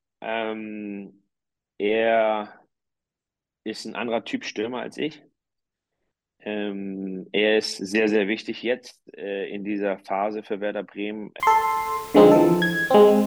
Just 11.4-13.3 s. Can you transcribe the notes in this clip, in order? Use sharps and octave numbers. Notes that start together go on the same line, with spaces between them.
A4 C6
D3 F3 G#3 C4 D#4
E3 F3 A4
G#6
G#3 C4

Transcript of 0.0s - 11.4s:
Ähm, er ist ein anderer Typ Stürmer als ich. Ähm, er ist sehr, sehr wichtig jetzt äh, in dieser Phase für Werder Bremen.